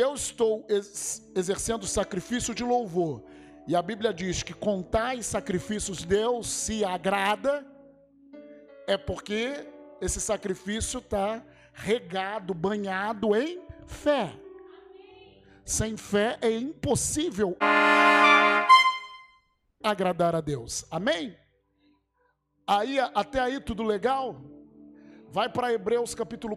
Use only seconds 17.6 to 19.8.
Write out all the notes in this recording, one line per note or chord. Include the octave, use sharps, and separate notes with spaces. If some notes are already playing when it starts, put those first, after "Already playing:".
Already playing: G#3 D4 F4
D6
C6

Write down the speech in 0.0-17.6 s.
eu estou exercendo sacrifício de louvor, e a Bíblia diz que com tais sacrifícios Deus se agrada, é porque esse sacrifício está regado, banhado em fé. Sem fé é impossível